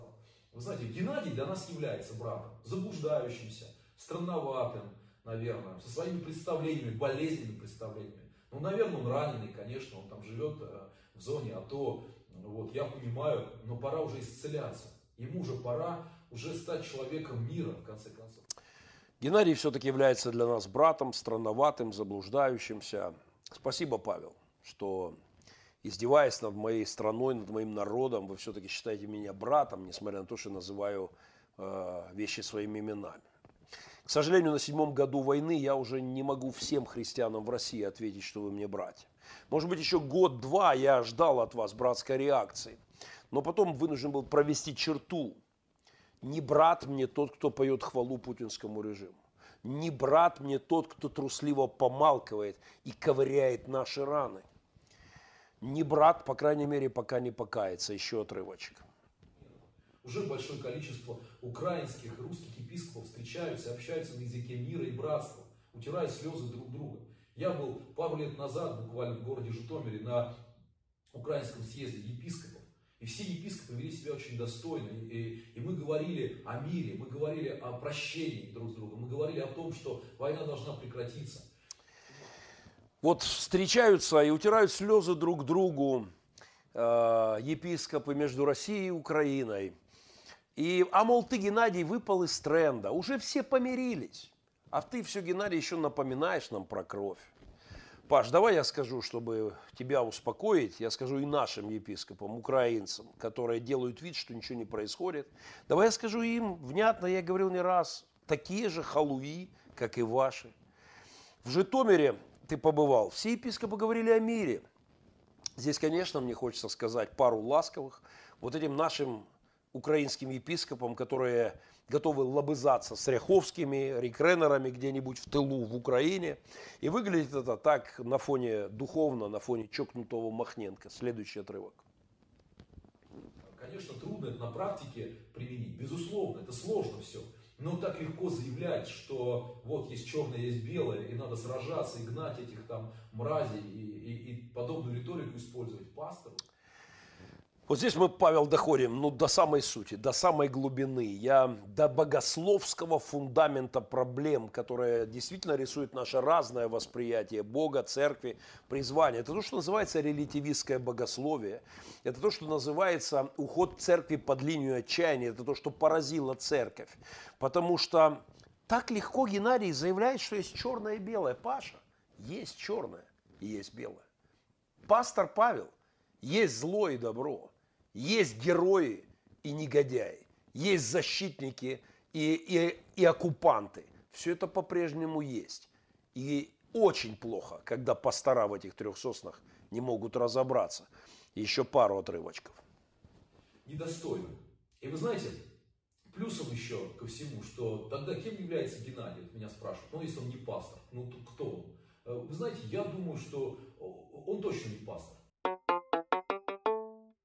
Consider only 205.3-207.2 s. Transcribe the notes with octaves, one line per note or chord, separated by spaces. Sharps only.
F#3
F3
E3
F#3
G3
G3
A3